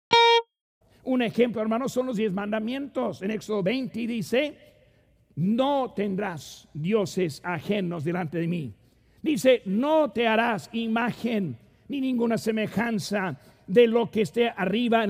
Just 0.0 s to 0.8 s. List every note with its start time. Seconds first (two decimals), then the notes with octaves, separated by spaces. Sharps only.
0.13 A#4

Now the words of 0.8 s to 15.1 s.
Un ejemplo, hermanos, son los diez mandamientos. En Éxodo 20 dice, no tendrás dioses ajenos delante de mí. Dice, no te harás imagen ni ninguna semejanza de lo que esté arriba en